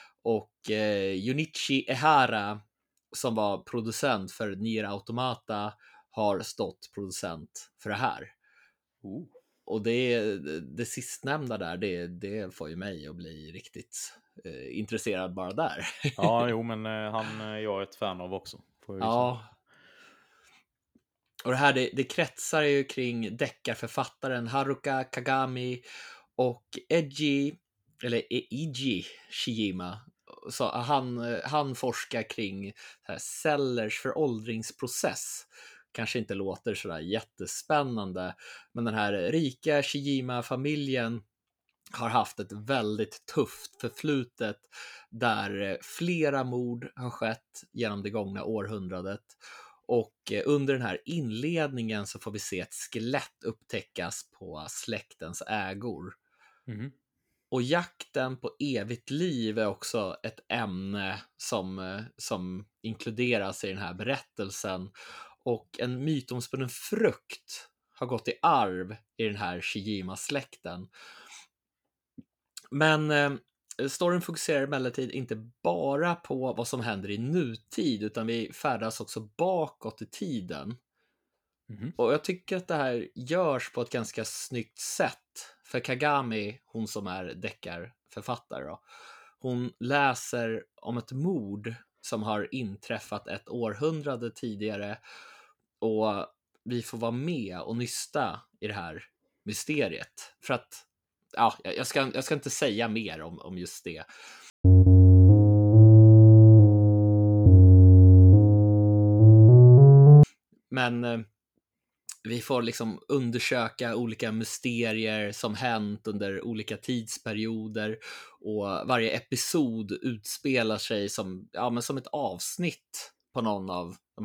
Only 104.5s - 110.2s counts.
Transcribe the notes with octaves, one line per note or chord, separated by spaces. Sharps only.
F#2
F#2
G#2
A2
G#2
F#2
G#2
A2
B2
C#3
D3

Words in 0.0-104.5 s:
Och eh, Junichi Ehara, som var producent för Nier Automata, har stått producent för det här. Oh. Och det, det sistnämnda där, det, det får ju mig att bli riktigt eh, intresserad bara där. Ja, jo, men eh, han är jag ett fan av också. Ja. Och det här det, det kretsar ju kring deckarförfattaren Haruka Kagami och Eiji, eller Eiji Shijima. Så han, han forskar kring här cellers föråldringsprocess. Kanske inte låter sådär jättespännande, men den här rika Shijima-familjen har haft ett väldigt tufft förflutet där flera mord har skett genom det gångna århundradet. Och eh, under den här inledningen så får vi se ett skelett upptäckas på släktens ägor. Mhm. Och jakten på evigt liv är också ett ämne som, eh, som inkluderas i den här berättelsen. Och en mytomspunnen frukt har gått i arv i den här Shijima-släkten. Men eh, storyn fokuserar emellertid inte bara på vad som händer i nutid, utan vi färdas också bakåt i tiden. Mhm. Och jag tycker att det här görs på ett ganska snyggt sätt. För Kagami, hon som är deckarförfattare, då, hon läser om ett mord som har inträffat ett århundrade tidigare och vi får vara med och nysta i det här mysteriet. För att, ja, jag ska, jag ska inte säga mer om, om just det.